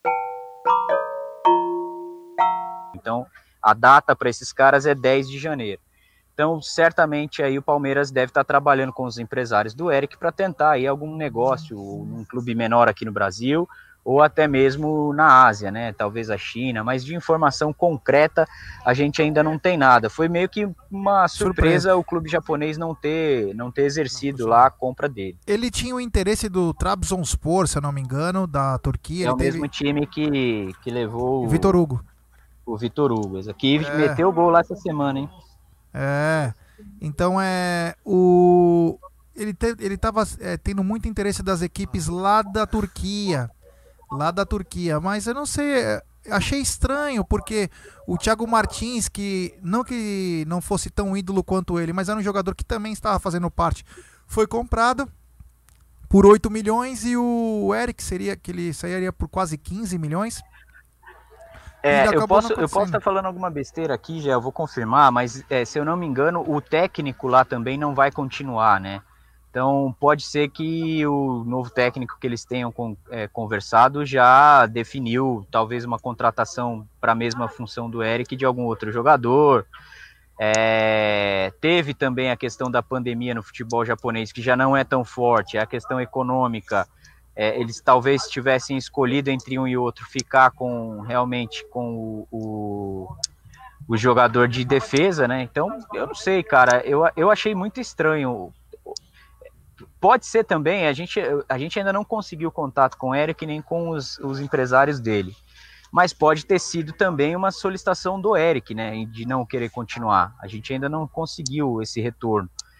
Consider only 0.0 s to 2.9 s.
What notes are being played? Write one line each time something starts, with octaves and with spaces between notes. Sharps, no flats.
B4 G5 A5
B4 A#5 B5 D6
A4 C#5 D#5
F4 D#5 A#5 C#6
F5 F#5 A#5 C#6 E6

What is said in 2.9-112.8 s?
Então, a data para esses caras é 10 de janeiro. Então, certamente aí o Palmeiras deve estar trabalhando com os empresários do Eric para tentar aí algum negócio, um clube menor aqui no Brasil, ou até mesmo na Ásia, né? Talvez a China, mas de informação concreta a gente ainda não tem nada. Foi meio que uma surpresa, surpresa. o clube japonês não ter não ter exercido lá a compra dele. Ele tinha o interesse do Trabzonspor, se eu não me engano, da Turquia. É o teve... mesmo time que, que levou o Vitor Hugo. O Vitor Hugo, que é. meteu o gol lá essa semana, hein? É. Então é o ele te, ele estava é, tendo muito interesse das equipes lá da Turquia lá da Turquia. Mas eu não sei, é, achei estranho, porque o Thiago Martins, que não que não fosse tão ídolo quanto ele, mas era um jogador que também estava fazendo parte, foi comprado por 8 milhões e o Eric seria que ele sairia por quase 15 milhões. É, eu posso, eu posso estar falando alguma besteira aqui, já eu vou confirmar, mas é, se eu não me engano, o técnico lá também não vai continuar, né? Então, pode ser que o novo técnico que eles tenham com, é, conversado já definiu talvez uma contratação para a mesma função do Eric de algum outro jogador. É, teve também a questão da pandemia no futebol japonês, que já não é tão forte, é a questão econômica. É, eles talvez tivessem escolhido entre um e outro ficar com realmente com o, o, o jogador de defesa, né? Então, eu não sei, cara. Eu, eu achei muito estranho Pode ser também, a gente, a gente ainda não conseguiu contato com o Eric nem com os, os empresários dele. Mas pode ter sido também uma solicitação do Eric, né? De não querer continuar. A gente ainda não conseguiu esse retorno.